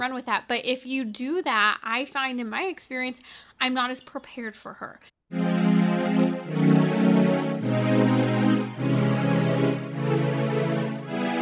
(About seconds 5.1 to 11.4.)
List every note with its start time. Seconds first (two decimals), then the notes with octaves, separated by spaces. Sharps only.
5.30 F3 G#3 C4
6.44 D#3 F#3 A3 C#4
7.59 B2 G#3 C4 D#4
8.73 C3 E3 G#3 C#4
9.89 C#3 E3 A3
11.02 G3 B3 E4 G#4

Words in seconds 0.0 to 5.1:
run with that. But if you do that, I find in my experience, I'm not as prepared for her.